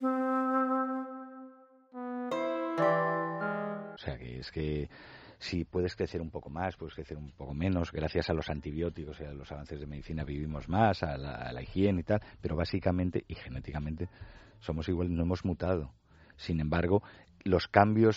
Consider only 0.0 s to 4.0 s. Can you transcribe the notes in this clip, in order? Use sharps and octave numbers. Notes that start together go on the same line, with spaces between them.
C4
B3
E4 C5
E3 G4 B4 D5 C6
G#3 F6